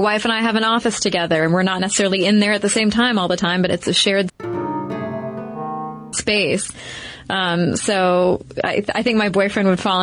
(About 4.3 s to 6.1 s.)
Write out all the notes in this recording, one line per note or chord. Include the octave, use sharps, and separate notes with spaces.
A#2 A4
G2 C#3 D#4 A4
C3 A3 G#4
B3
D#3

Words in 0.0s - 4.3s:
wife and I have an office together and we're not necessarily in there at the same time all the time, but it's a shared